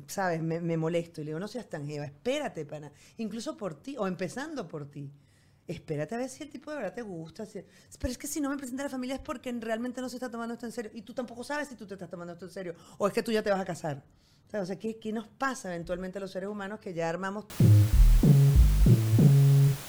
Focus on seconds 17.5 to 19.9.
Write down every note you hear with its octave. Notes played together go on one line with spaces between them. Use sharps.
G#2
D#1
C#3
G1
A2
C#3